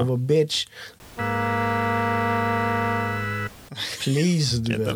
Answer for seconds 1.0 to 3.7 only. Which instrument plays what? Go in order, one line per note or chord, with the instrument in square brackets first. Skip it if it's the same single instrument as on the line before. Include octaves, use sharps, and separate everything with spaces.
[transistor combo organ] G#2 B4 E6 [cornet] A#3